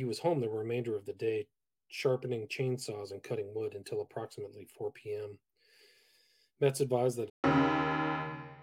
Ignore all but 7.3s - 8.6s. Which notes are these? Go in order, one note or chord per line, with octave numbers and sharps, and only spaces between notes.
D#2 C#3 C#4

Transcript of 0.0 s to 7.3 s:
was home the remainder of the day, sharpening chainsaws and cutting wood until approximately 4 p.m. Metz advised that